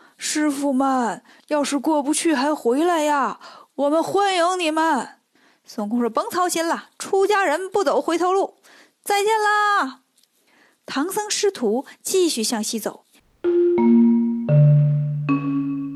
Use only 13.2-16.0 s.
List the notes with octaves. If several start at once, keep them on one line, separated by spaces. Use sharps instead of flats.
F4
A#3
D3
C#4